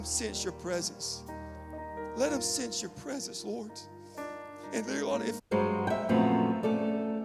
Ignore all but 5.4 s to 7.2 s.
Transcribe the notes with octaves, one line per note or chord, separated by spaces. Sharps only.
G2 F#3 G#3 F#4 C5 F5
E5 G5
F#2 A#2 F3 A3 B3 C4
A3 C#4 A4 D5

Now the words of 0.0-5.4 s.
sense your presence. Let them sense your presence, Lord. And Lord, if